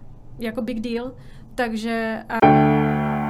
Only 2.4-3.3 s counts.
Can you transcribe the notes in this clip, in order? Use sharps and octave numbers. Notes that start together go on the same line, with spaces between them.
D2 D3 A3 G5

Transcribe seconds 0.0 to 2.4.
jako big deal, takže